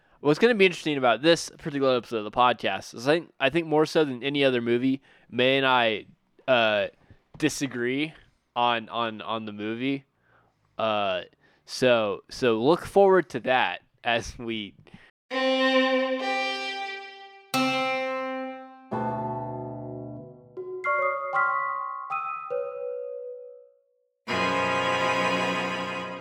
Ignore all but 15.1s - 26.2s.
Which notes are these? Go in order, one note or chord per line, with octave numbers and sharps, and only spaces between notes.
C4
G4
C4
D2 B2 C4 B4 A5
F#4
D5 C#6 F6 C7
C#5 D#6
G5 C6 C#6 D#6 F6 B6
G5 D#6 E6 D#7
B4 C#5
F#2 B2 F3 G#4 B5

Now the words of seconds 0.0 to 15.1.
what's going to be interesting about this particular episode of the podcast is I think, I think more so than any other movie, May and I uh, disagree on on on the movie. Uh, so so look forward to that as we